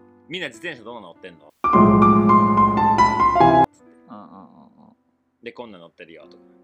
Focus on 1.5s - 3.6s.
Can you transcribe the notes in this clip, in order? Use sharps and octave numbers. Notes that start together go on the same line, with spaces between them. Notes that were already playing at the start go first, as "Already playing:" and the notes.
D6
B1 A2 F3 G#3 C6
D6
C6
C6
A5
B5
C6
F5
C3 E3 G#5